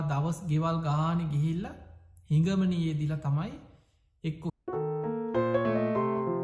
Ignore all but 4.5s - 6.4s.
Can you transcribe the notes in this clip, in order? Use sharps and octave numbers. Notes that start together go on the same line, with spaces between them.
F#4
D#3 A4
A#3
A#2 C5
C#5
A3
D#5
C3 C6
C6
F3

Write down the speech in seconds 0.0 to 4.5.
දවස් ගෙවල් ගාන ගිහිල්ල හිඟමනයේ දිල තමයි එක්කො